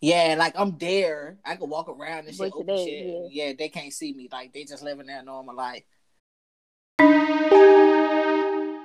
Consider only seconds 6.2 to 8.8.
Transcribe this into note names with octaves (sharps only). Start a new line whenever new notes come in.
D4 D#4 D#5
G4 G#5